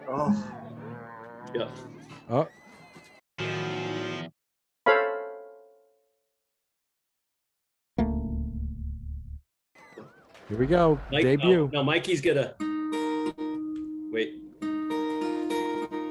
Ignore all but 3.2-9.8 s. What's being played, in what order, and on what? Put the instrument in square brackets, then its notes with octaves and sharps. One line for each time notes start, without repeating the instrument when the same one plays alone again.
[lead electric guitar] E2 [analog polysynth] A2 D#3 [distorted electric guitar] F3 [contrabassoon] F#3
[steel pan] A4 C5 C#5 F5 B5
[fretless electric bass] D1 C#2 A3 A#3